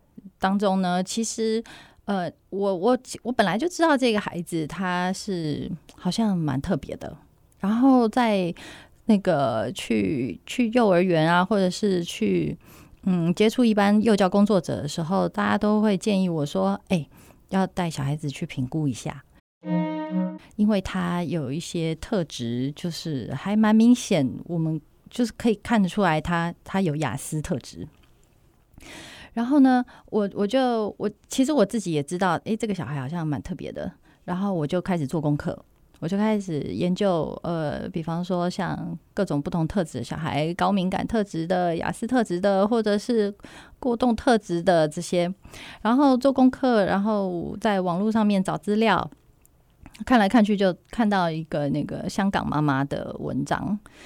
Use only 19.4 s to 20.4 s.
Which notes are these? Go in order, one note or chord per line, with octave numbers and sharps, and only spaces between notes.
F3 D#4
F#3